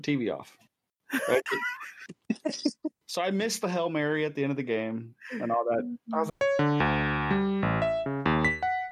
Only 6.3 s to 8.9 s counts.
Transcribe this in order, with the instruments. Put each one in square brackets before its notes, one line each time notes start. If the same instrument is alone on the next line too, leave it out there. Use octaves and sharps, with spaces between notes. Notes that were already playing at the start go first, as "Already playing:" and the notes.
[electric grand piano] C#5
D3
D2
G3
A1
E5
C#3
D#2
B6
F#5